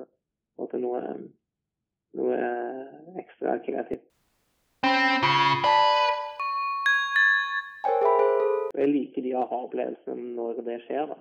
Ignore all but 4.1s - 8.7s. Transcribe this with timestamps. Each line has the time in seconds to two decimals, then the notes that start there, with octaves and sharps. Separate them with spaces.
4.84 C4 C#4 B5
5.23 C#3 F4 B5 C7
5.64 B4 D5 A5 B6
6.40 C#6
6.86 G#6
7.16 A6
7.84 A#4 C5 C#5 G5 G#5
8.01 G#4 A#4 E5 B5
8.19 G#4 C5
8.40 A4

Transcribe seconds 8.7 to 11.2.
Og jeg liker de aha-opplevelsene når det skjer, da.